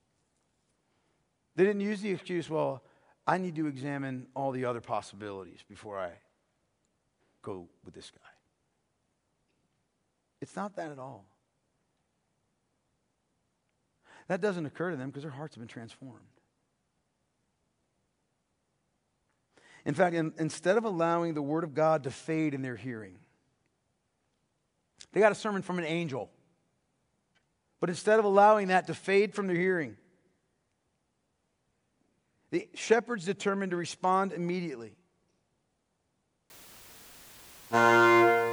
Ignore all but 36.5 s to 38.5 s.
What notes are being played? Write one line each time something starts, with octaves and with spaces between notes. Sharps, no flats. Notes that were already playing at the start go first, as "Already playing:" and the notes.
A#2 F4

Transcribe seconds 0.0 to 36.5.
They didn't use the excuse, well, I need to examine all the other possibilities before I go with this guy. It's not that at all. That doesn't occur to them because their hearts have been transformed. In fact, in, instead of allowing the Word of God to fade in their hearing, they got a sermon from an angel. But instead of allowing that to fade from their hearing, the shepherds determined to respond immediately.